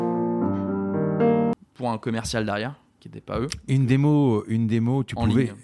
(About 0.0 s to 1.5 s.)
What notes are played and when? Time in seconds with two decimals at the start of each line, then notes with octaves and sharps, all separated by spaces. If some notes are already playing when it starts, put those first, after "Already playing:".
Already playing: A#2 F3 A#3
0.15 A#2
0.41 G2
0.67 G3
0.94 D#3
1.20 A#3